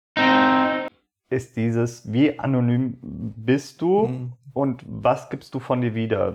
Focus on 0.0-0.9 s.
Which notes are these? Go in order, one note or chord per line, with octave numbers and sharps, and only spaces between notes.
C4 D#4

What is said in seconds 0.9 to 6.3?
ist dieses, wie anonym bist du? Mhm und was gibst du von dir wieder?